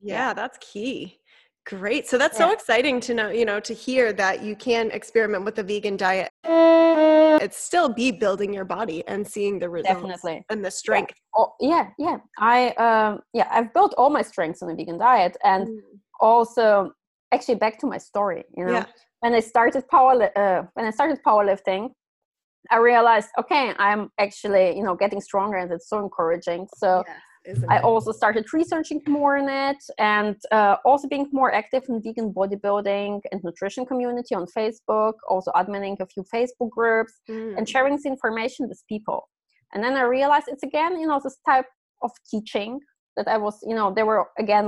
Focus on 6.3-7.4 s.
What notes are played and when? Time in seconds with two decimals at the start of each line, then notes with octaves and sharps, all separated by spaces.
6.47 E4
6.98 D#4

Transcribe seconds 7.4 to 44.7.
and still be building your body and seeing the results Definitely. and the strength. Yeah. Oh, yeah, yeah. I um yeah, I've built all my strengths on a vegan diet and mm. also actually back to my story you know yeah. when i started power uh, when i started powerlifting i realized okay i'm actually you know getting stronger and it's so encouraging so yes, i it? also started researching more in it and uh, also being more active in vegan bodybuilding and nutrition community on facebook also adminning a few facebook groups mm. and sharing this information with people and then i realized it's again you know this type of teaching that I was, you know, there were again